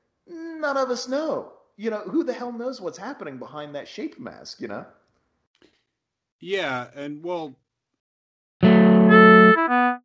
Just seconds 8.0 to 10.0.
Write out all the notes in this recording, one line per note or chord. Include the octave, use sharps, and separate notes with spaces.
F#3 A3
A4
E4
B3